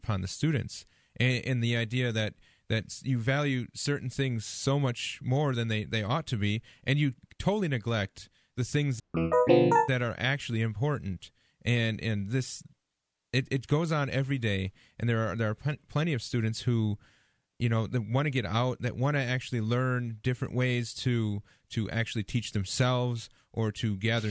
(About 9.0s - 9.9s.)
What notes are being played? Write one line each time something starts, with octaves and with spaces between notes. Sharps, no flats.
E2 E3
B4 D#5
B2 D3 F3 B3
A#4 A5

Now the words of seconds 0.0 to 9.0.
upon the students, and, and the idea that that you value certain things so much more than they, they ought to be, and you totally neglect the things